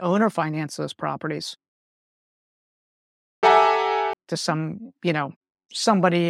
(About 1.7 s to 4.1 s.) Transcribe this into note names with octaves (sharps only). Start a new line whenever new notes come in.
G4 A4 E5 F#5 G#5 A#5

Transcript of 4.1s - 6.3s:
to some, you know, somebody